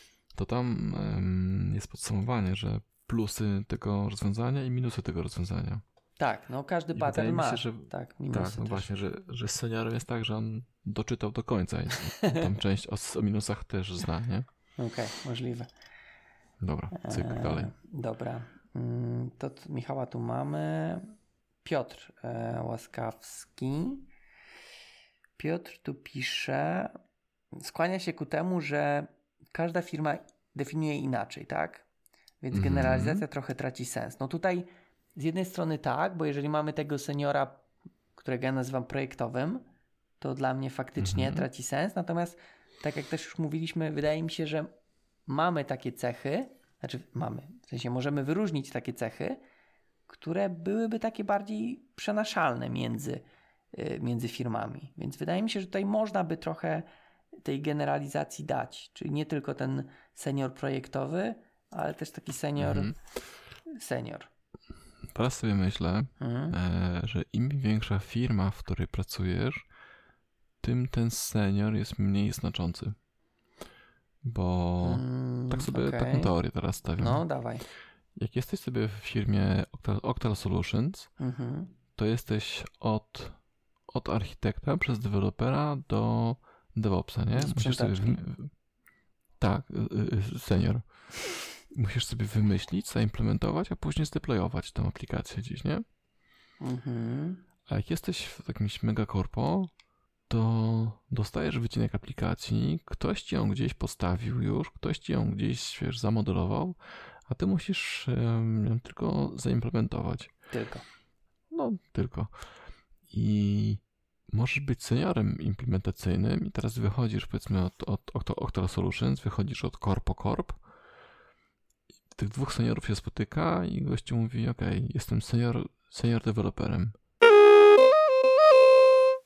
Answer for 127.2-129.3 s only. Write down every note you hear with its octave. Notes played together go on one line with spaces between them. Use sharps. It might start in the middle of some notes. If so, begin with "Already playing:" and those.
A#4
G#4
C5
D#5
C5
C5
D#5
C5